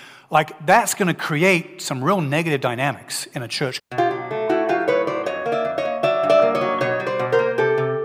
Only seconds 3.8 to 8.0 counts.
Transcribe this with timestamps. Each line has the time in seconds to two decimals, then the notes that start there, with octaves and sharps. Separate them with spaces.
3.91 B2
3.98 F4 G4
4.11 F#3
4.31 A3
4.49 A2 E4 F#4
4.69 F#3 F4 G4
4.88 A2 B4 C#5
5.07 F#3 C5 D5
5.26 F2 C#5 D#5
5.46 A#3
5.52 D5 E5
5.65 F2
5.78 C#5 D#5
5.85 A#3
6.03 F#3 D5 E5
6.23 G2
6.30 D5 E5
6.42 A#3
6.55 C#5 D#5
6.61 F#3
6.81 B2 C#5 D#5
7.00 G3
7.06 C5 D5
7.19 B2
7.32 A#4 C5
7.39 A#3
7.58 C3 G4 A4
7.78 C3